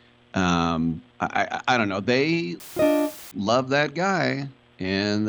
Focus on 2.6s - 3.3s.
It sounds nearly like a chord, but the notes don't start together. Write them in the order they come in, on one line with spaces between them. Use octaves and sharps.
F4 D#5 D4